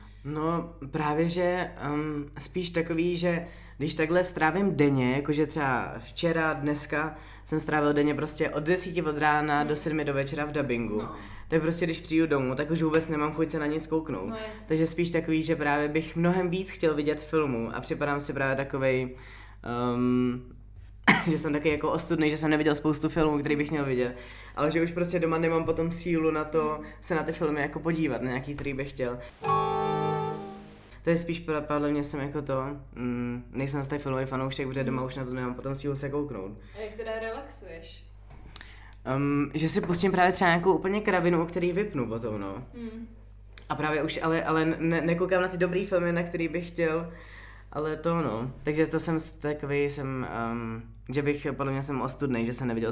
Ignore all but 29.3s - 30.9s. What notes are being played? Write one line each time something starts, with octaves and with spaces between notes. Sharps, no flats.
G#1 G#2 D#3 G4 A4 G#5 C#6